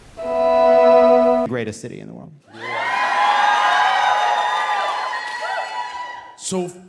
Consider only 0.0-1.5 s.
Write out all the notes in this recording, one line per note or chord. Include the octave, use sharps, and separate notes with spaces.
B3 E5